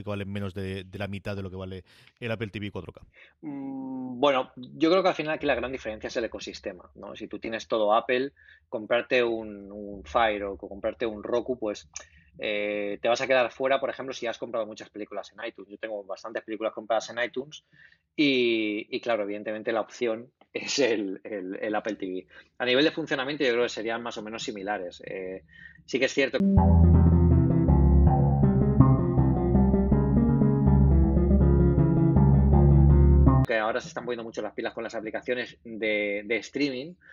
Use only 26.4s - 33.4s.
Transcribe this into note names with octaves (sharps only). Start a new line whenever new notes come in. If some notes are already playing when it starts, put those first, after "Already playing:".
Already playing: G3
E2
F3
C3 G3
E3
F3
C3 E3
E3
C#2 F3
C#2
C3 G3
G#3
C3 C4
F3
C2 E3
F3
C2 G3
G3
C#3 G#3
A#3
C#3
G#3
C#2 G3
E3
C#2
F3
G3
C#3 F3
F3
C#3 E3
E3
C#2 G3
G3
C#2 F3
E3
C3 F3
C3 C4